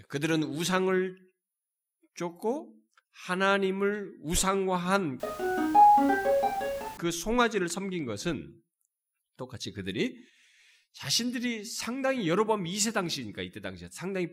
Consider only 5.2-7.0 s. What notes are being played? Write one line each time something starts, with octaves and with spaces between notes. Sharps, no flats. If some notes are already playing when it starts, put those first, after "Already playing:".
D#5
F#4
D#4
G#5
C#4
G4
C#5
G5
C#5
A5